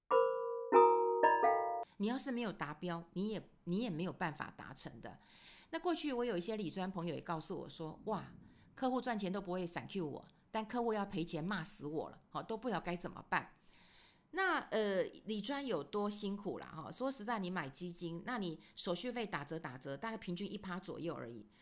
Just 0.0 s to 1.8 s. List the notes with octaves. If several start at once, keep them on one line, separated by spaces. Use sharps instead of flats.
A#4 C5 B5 D6
E4 F#4 A#4 G#5 A#5 D#6
E4 D5 D#5 A#5 B5
A4 F5 G5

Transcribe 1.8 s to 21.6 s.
你要是没有达标，你也你也没有办法达成的。那过去我有一些理专朋友也告诉我说，哇，客户赚钱都不会闪 Q 我，但客户要赔钱骂死我了，好，都不知道该怎么办。那呃，理专有多辛苦啦？哈，说实在，你买基金，那你手续费打折打折，大概平均一趴左右而已。